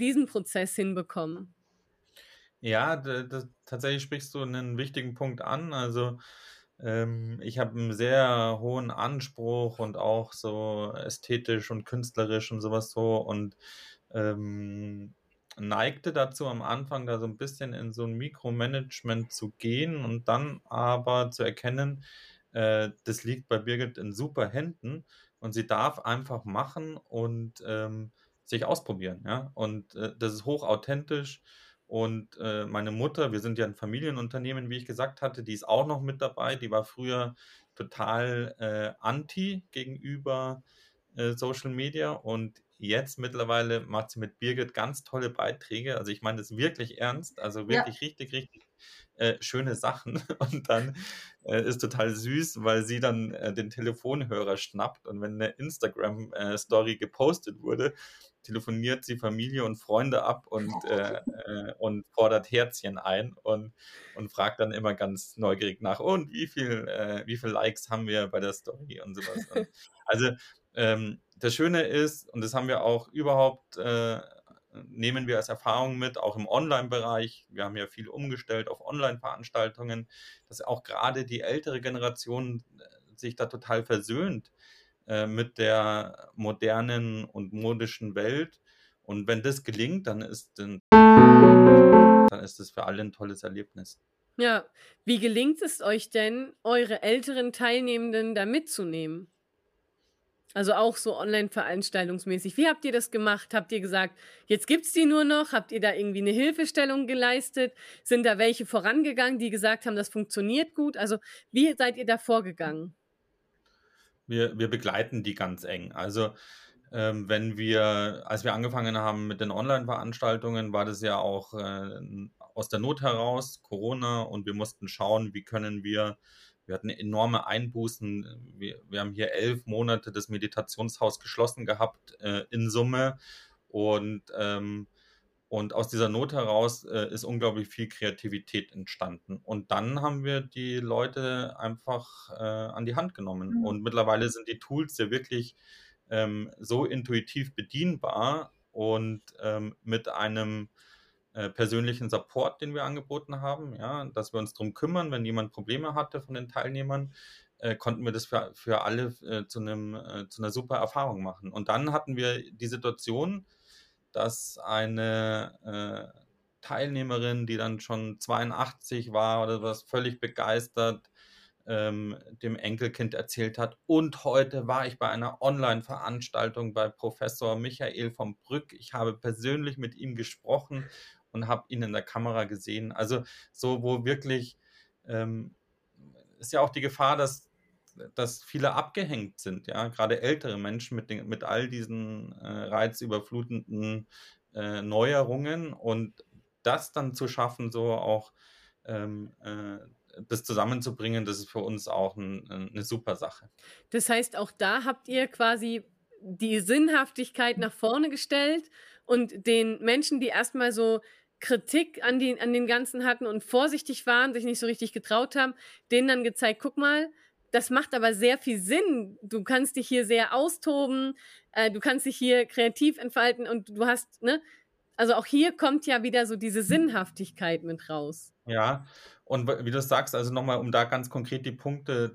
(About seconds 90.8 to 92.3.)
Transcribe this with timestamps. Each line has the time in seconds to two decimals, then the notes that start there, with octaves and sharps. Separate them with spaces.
90.92 A3
91.17 B2
91.42 F#3
91.66 C4
91.92 A3